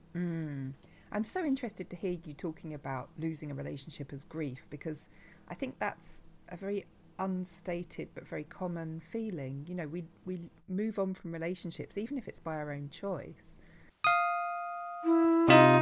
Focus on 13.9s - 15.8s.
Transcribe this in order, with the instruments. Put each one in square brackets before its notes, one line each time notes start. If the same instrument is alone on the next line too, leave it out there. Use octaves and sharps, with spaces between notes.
[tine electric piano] F5 D#6
[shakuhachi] E4
[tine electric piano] C3 F4 [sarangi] D#4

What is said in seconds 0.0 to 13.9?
Mm. I'm so interested to hear you talking about losing a relationship as grief because I think that's a very unstated but very common feeling. You know, we we move on from relationships even if it's by our own choice,